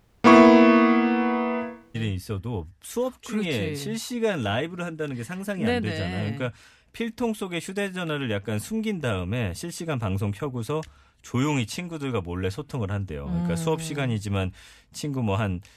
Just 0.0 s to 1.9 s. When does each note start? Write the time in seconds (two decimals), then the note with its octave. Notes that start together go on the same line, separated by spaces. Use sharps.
0.24 A#3 B3 E4 C#6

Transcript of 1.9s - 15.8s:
일이 있어도 수업 중에 그렇지. 실시간 라이브를 한다는 게 상상이 안 네네. 되잖아요. 그러니까 필통 속에 휴대전화를 약간 숨긴 다음에 실시간 방송 켜고서 조용히 친구들과 몰래 소통을 한대요. 그러니까 음. 수업 시간이지만 친구 뭐 한